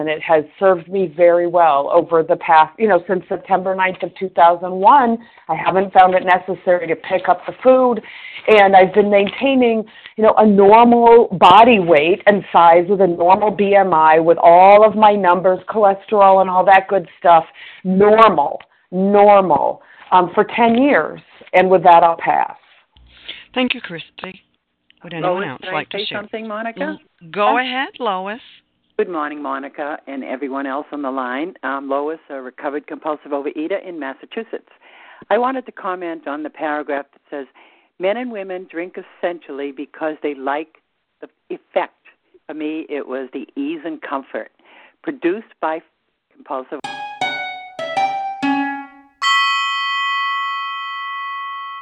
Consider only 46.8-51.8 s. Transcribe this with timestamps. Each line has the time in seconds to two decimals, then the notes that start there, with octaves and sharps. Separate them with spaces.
46.84 G#5
47.21 F#5
47.79 E5
47.97 G5
48.42 C#4
49.22 C#6 E6 B6 G7